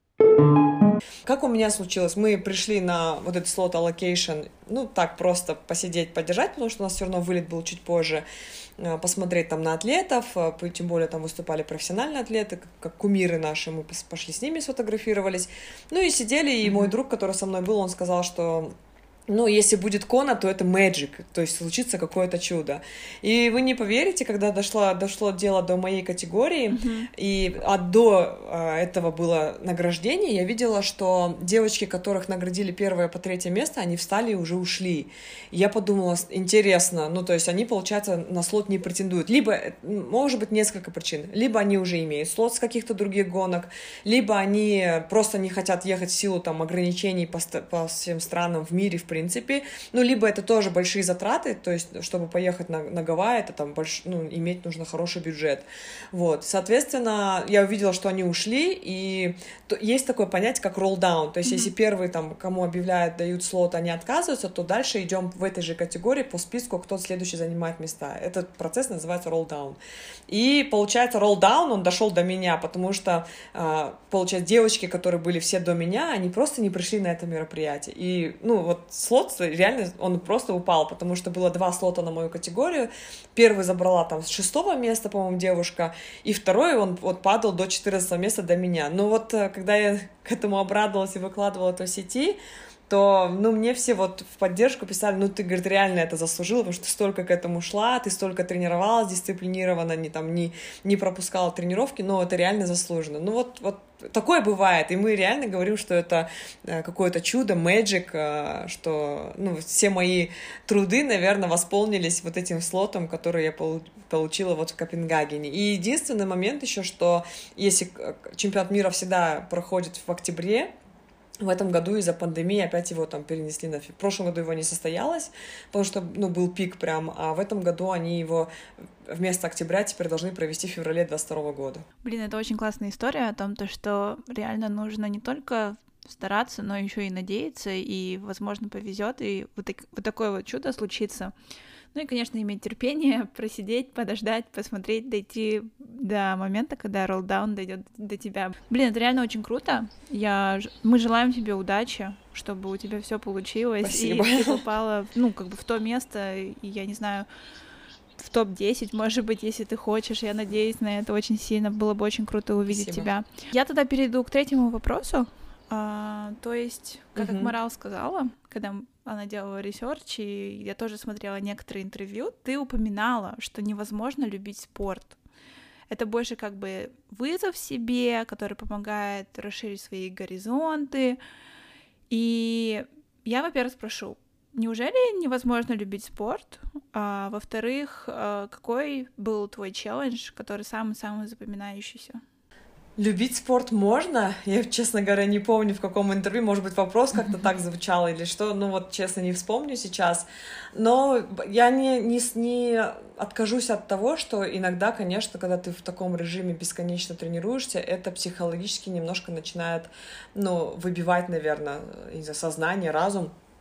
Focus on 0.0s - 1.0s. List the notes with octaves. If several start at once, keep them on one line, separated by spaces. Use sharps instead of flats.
A4
D3
G#5
G#3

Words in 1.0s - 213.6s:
Как у меня случилось? Мы пришли на вот этот слот allocation, ну, так просто посидеть, поддержать, потому что у нас все равно вылет был чуть позже. Э, посмотреть там на атлетов, э, тем более там выступали профессиональные атлеты, как кумиры наши, мы пошли с ними сфотографировались. Ну и сидели, и мой друг, который со мной был, он сказал, что ну, если будет Кона, то это magic, то есть случится какое-то чудо. И вы не поверите, когда дошло, дошло дело до моей категории, mm-hmm. и а до а, этого было награждение, я видела, что девочки, которых наградили первое по третье место, они встали и уже ушли. И я подумала, интересно, ну, то есть они, получается, на слот не претендуют. Либо, может быть, несколько причин. Либо они уже имеют слот с каких-то других гонок, либо они просто не хотят ехать в силу там ограничений по, по всем странам в мире, в принципе. Ну, либо это тоже большие затраты, то есть, чтобы поехать на, на Гавайи, это там больш... ну, иметь нужно хороший бюджет. Вот, соответственно, я увидела, что они ушли, и есть такое понятие, как roll-down, то есть, mm-hmm. если первые там, кому объявляют, дают слот, они отказываются, то дальше идем в этой же категории по списку, кто следующий занимает места. Этот процесс называется roll-down. И, получается, roll-down, он дошел до меня, потому что, а, получается, девочки, которые были все до меня, они просто не пришли на это мероприятие. И, ну, вот слот реально, он просто упал, потому что было два слота на мою категорию. Первый забрала там с шестого места, по-моему, девушка, и второй он вот падал до 14 места до меня. Но вот э, когда я к этому обрадовалась и выкладывала это в сети, то, ну, мне все вот в поддержку писали, ну, ты, говорит, реально это заслужила, потому что ты столько к этому шла, ты столько тренировалась дисциплинированно, не там, не, не пропускала тренировки, но это реально заслуженно. Ну, вот, вот такое бывает, и мы реально говорим, что это э, какое-то чудо, э, что, ну, все мои труды, наверное, восполнились вот этим слотом, который я получила вот в Копенгагене. И единственный момент еще, что если э, чемпионат мира всегда проходит в октябре, в этом году из-за пандемии опять его там перенесли на... В прошлом году его не состоялось, потому что, ну, был пик прям, а в этом году они его вместо октября теперь должны провести в феврале 22 года. Блин, это очень классная история о том, то, что реально нужно не только стараться, но еще и надеяться, и, возможно, повезет, и вот, так, вот такое вот чудо случится. Ну и, конечно, иметь терпение, просидеть, подождать, посмотреть, дойти до момента, когда роллдаун дойдет до тебя. Блин, это реально очень круто. Я... Мы желаем тебе удачи, чтобы у тебя все получилось. Спасибо. И ты попала, ну, как бы в то место, и я не знаю, в топ-10, может быть, если ты хочешь. Я надеюсь на это очень сильно. Было бы очень круто увидеть Спасибо. тебя. Я тогда перейду к третьему вопросу. А, то есть, как uh-huh. Акмарал сказала, когда она делала research, и я тоже смотрела некоторые интервью, ты упоминала, что невозможно любить спорт. Это больше как бы вызов себе, который помогает расширить свои горизонты. И я, во-первых, спрошу, неужели невозможно любить спорт? А, во-вторых, а, какой был твой челлендж, который самый-самый запоминающийся? Любить спорт можно. Я, честно говоря, не помню, в каком интервью, может быть, вопрос как-то так звучал или что, ну вот, честно, не вспомню сейчас. Но я не, не, не откажусь от того, что иногда, конечно, когда ты в таком режиме бесконечно тренируешься, это психологически немножко начинает, ну, выбивать, наверное, из-за сознания, разум,